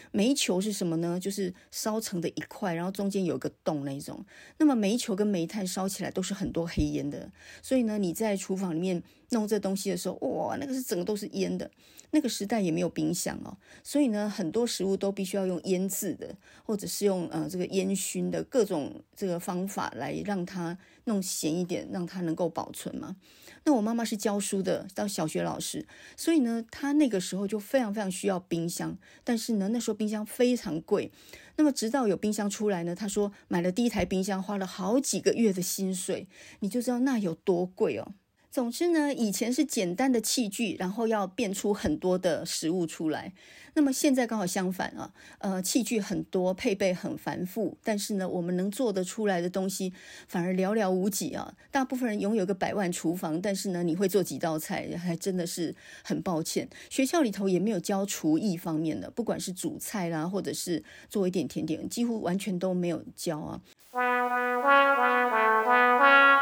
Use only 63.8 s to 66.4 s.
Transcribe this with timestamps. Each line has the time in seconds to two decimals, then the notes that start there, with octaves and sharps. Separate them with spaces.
63.95 B3
64.29 B3
64.63 C#4
64.97 B3
65.31 A3
65.65 B3
65.99 C#4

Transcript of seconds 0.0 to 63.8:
煤球是什么呢？就是烧成的一块，然后中间有个洞那种。那么煤球跟煤炭烧起来都是很多黑烟的，所以呢，你在厨房里面弄这东西的时候，哇，那个是整个都是烟的。那个时代也没有冰箱哦，所以呢，很多。多食物都必须要用腌制的，或者是用呃这个烟熏的各种这个方法来让它弄咸一点，让它能够保存嘛。那我妈妈是教书的，当小学老师，所以呢，她那个时候就非常非常需要冰箱。但是呢，那时候冰箱非常贵。那么直到有冰箱出来呢，她说买了第一台冰箱，花了好几个月的薪水，你就知道那有多贵哦。总之呢，以前是简单的器具，然后要变出很多的食物出来。那么现在刚好相反啊，呃，器具很多，配备很繁复，但是呢，我们能做得出来的东西反而寥寥无几啊。大部分人拥有个百万厨房，但是呢，你会做几道菜，还真的是很抱歉。学校里头也没有教厨艺方面的，不管是煮菜啦，或者是做一点甜点，几乎完全都没有教啊。